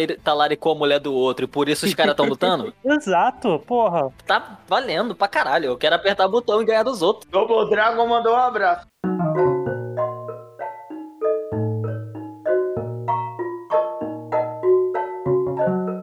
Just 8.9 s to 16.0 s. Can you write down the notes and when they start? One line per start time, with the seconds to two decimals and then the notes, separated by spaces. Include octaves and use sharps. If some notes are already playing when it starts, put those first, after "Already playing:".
9.04 F#3 D#4
9.19 F3
9.24 D#3
9.35 F#4 C5 F5 A5
9.45 C#3
9.66 A#2 C5
9.97 D#5 F#5 C6
10.28 A#4
10.59 C#5 F5 A5
10.90 D#4
11.21 A4 D#5
11.52 A2 D#4
11.84 A#4 C#5
12.15 D#4
12.46 F#4 C5 D#5
12.77 A#2 A#4
13.08 F5 A#5 C#6
13.39 F4
13.70 A#4 D#5 A5 C#6
14.01 A#2 D#4
14.32 A#4 D#5 F#5 A5
14.63 F#4
14.94 A#4 C#5 F5 A5
15.26 C#3 F#4
15.47 C#3
15.57 C5 D#5 A5
15.67 F#3
15.87 A#4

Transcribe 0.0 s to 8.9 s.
talaricou a mulher do outro e por isso os caras estão lutando, Exato, porra. tá valendo pra caralho. Eu quero apertar botão e ganhar dos outros. Double Dragon mandou um abraço.